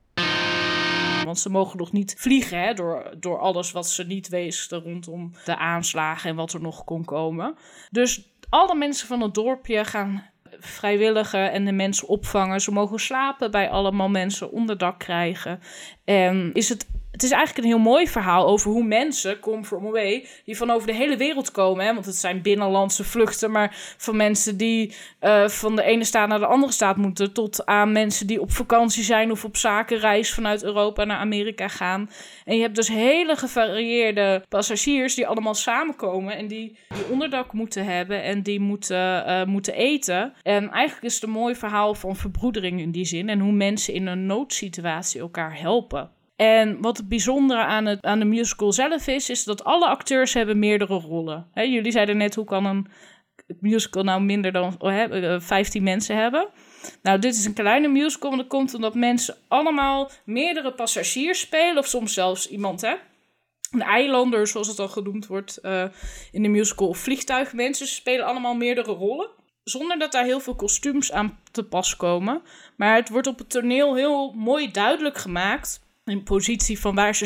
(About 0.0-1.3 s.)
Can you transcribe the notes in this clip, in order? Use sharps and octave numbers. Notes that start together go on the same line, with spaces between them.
F3 D#4